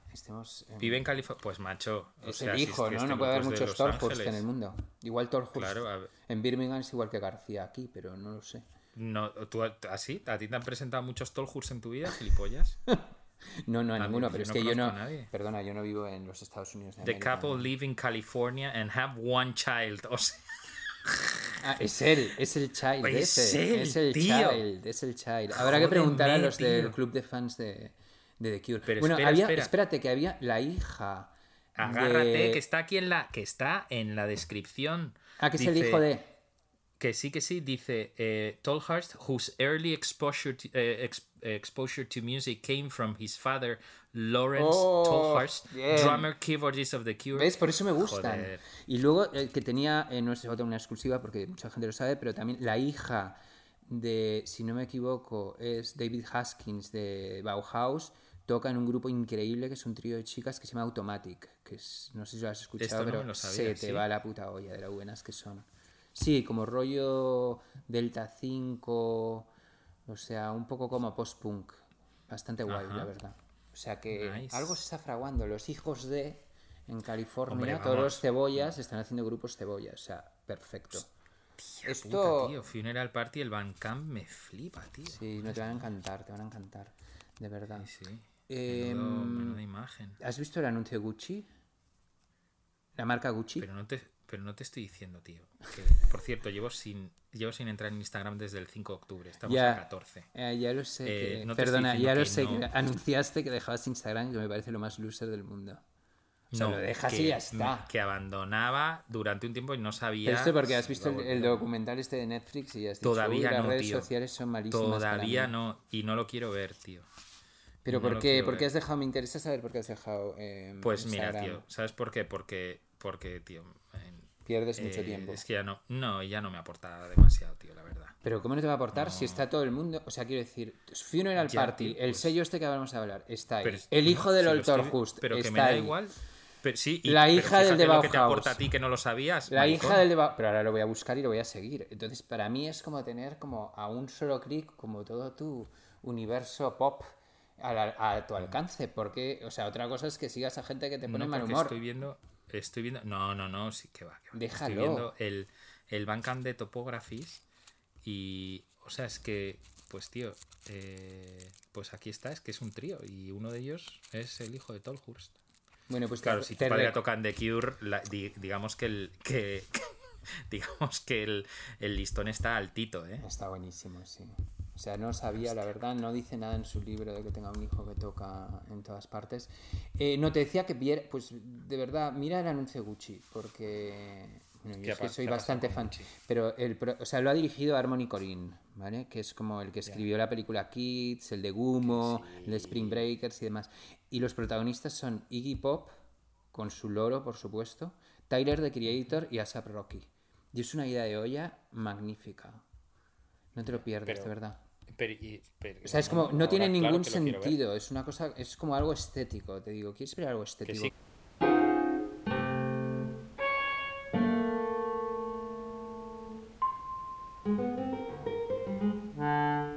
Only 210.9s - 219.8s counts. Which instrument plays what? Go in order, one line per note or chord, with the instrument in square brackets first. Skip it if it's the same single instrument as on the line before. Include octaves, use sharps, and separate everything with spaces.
[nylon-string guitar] C#4 D#4 F4 G#4 C5 F#5
C3 A3
[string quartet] C#5
[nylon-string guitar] A3 A#3
[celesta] C6
[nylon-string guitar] G#3
B3
C4
A#4
D2
A#4
C5
G3
G#3
[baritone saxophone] D3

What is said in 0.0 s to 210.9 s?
estemos. en- Vive en California. Pues macho. o Es sea, el hijo, ¿no? No puede haber grupo es de muchos Torhurst en el mundo. Igual Torhurst Claro, en Birmingham es igual que García aquí, pero no lo sé. No, ¿tú, ¿Así? ¿A ti te han presentado muchos Tolhurst en tu vida, gilipollas? No, no, a ninguno, pero es que yo no. Perdona, yo no vivo en los Estados Unidos de The América. couple live in California and have one child. O sea, Ah, es él, es el child Es ese. él, es el tío. child, es el child. Habrá que preguntar a los del club de fans de, de The Cure. Pero bueno, espera, había, espera. espérate, que había la hija. agárrate, de- que está aquí en la, que está en la descripción. Ah, que es el hijo de. Que sí, que sí, dice eh, Tolhurst, whose early exposure to, eh, ex- exposure to music came from his father, Lawrence Oh, Tolhurst, bien. drummer keyboardist of The Cure. ¿Ves? Por eso me gustan. Joder. Y luego el que tenía, eh, no es otra una exclusiva porque mucha gente lo sabe, pero también la hija de, si no me equivoco, es David Haskins de Bauhaus. Toca en un grupo increíble que es un trío de chicas que se llama Automatic. Que es, no sé si lo has escuchado, no pero sabía, se te ¿sí? va la puta olla de lo buenas que son. Sí, como rollo Delta 5, o sea, un poco como post-punk. Bastante guay, Ajá. la verdad. O sea que Nice. algo se está fraguando. Los hijos de en California, Hombre, todos los cebollas están haciendo grupos cebollas. O sea, perfecto. Esto. tío, Funeral Party, el Bandcamp me flipa, tío. Sí, no te van a encantar, te van a encantar. De verdad. Sí, sí. Em, Menudo- menuda imagen. ¿Has visto el anuncio de Gucci? La marca Gucci. Pero no te, pero no te estoy diciendo, tío. Que, por cierto, llevo sin, llevo sin entrar en Instagram desde el 5 de octubre. Estamos ya, a 14. eh, ya lo sé. Eh, que- no perdona, ya lo sé. no. Que anunciaste que dejabas Instagram, que me parece lo más loser del mundo. O sea, lo dejas que, y ya está. Que abandonaba durante un tiempo y no sabía. Pero esto porque has visto el, documental este de Netflix y ya dicho, Todavía "Uy, las no, redes tío. sociales son malísimas Todavía mí". no. Y no lo quiero ver, tío. Pero no ¿por qué? quiero ¿Por qué ver. has dejado? Me interesa saber por qué has dejado eh, Pues mira, tío. ¿Sabes por qué? Porque, porque tío. Pierdes mucho eh, tiempo. Es que ya no. No, ya no me aporta demasiado, tío, la verdad. Pero ¿cómo no te va a aportar si está todo el mundo? O sea, quiero decir, Funeral Ya, Party, tío, el pues- sello este que vamos a hablar, está ahí. Pero- el hijo del Oltor estoy- Just Pero que me da ahí. igual. Pero sí, y- La pero hija del de lo que te aporta a ti que no lo sabías. La maricón. hija del de Pero ahora lo voy a buscar y lo voy a seguir. Entonces, para mí es como tener como a un solo clic como todo tu universo pop a, la- a tu alcance. Porque, o sea, otra cosa es que sigas a gente que te pone No, mal humor. Estoy viendo. Estoy viendo. No, no, no, sí que va. que va. Déjalo. Estoy viendo el, el Bandcamp de Topographies. Y. O sea, es que. Pues tío, eh, pues aquí está, es que es un trío y uno de ellos es el hijo de Tolhurst. Bueno, pues Claro, te- si tu te padre re- toca en The Cure, la- di- digamos que el que digamos que el, el listón está altito, ¿eh? Está buenísimo, sí. O sea, no sabía, la verdad, no dice nada en su libro de que tenga un hijo que toca en todas partes. Eh, no, te decía que viera, pues de verdad, mira el anuncio Gucci, porque bueno, yo ¿Qué es que pa- soy bastante fan. Pero el, o sea, lo ha dirigido Harmony Corinne, ¿vale? Que es como el que escribió la película Kids, el de Gumo, el de Spring Breakers y demás. Y los protagonistas son Iggy Pop, con su loro, por supuesto, Tyler, the Creator y ASAP Rocky. Y es una idea de olla magnífica. No te lo pierdes, Pero- de verdad. Pero, y- pero- O sea, es como, no tiene ningún sentido, es una cosa, es como algo estético, te digo, ¿quieres ver algo estético sí,